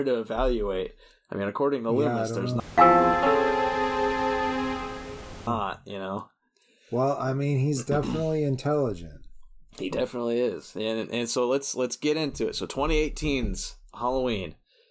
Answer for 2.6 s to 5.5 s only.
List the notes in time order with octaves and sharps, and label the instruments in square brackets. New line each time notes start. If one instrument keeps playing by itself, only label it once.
[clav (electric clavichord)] E2 F3 [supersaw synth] C4 G#4 [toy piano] F5 G#5 E6 [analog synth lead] A5
[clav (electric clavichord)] C#4 A4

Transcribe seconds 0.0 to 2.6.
to evaluate. I mean, according to Yeah, Loomis, don't there's know.